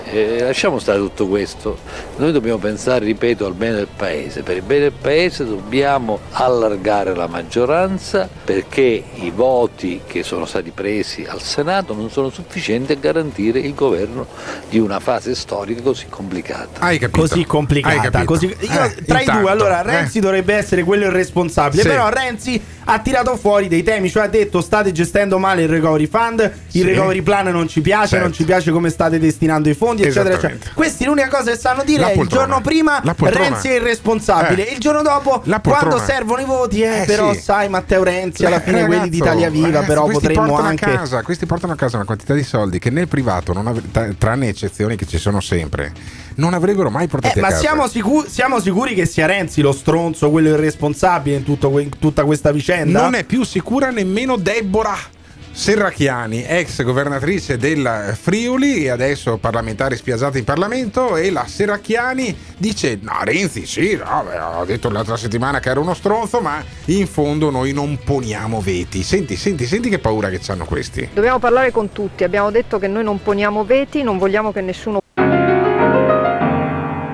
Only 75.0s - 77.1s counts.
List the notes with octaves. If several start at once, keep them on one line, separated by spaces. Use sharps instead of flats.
F2 C#3 G#3 F#4
F4
F#4
G#4
F2 C#3 G#3 A#4
C5
D#5
F5
F#1 F2 D#3 A#3